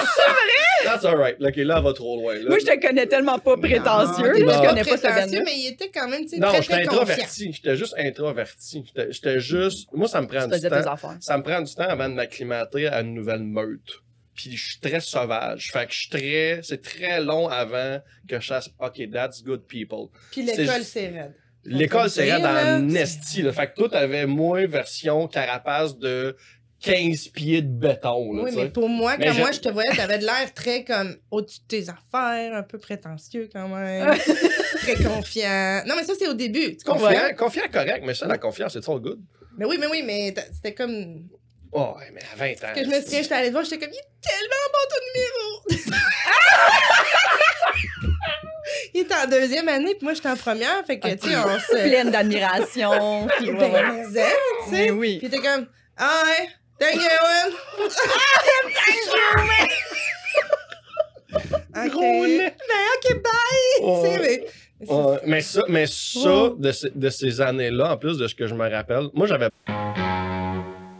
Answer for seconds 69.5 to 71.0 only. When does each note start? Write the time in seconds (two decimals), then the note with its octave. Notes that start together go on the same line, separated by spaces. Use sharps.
69.69 G#2
69.97 F#2